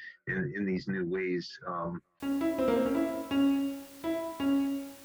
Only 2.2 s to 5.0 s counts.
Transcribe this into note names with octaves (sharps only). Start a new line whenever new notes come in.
C#4
E4
C4
A#3
C4
C#4
E4
C#4
E4
C#4